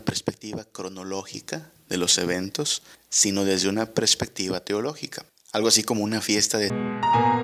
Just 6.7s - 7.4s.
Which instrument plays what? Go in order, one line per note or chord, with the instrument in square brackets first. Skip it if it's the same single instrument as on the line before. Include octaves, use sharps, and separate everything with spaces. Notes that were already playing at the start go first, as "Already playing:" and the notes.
Already playing: [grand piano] B2 G#3
A#5
B2 A#3 G#5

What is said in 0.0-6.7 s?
perspectiva cronológica de los eventos, sino desde una perspectiva teológica. Algo así como una fiesta de